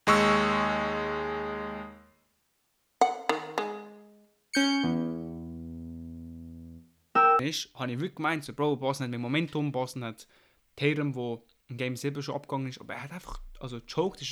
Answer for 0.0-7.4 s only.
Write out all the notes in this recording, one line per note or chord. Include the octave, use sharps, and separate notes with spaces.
D#2 G#3 C#6 E6
F#5
D#3
G#3
C#4 G6 C#7
E2
A#4 G5 E6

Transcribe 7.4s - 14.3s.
ist, habe ich wirklich gemeint, so, Bro, Boston hat mit Momentum, Boston hat Tatum, wo in Game 7 schon abgegangen ist, aber er hat einfach, also choked ist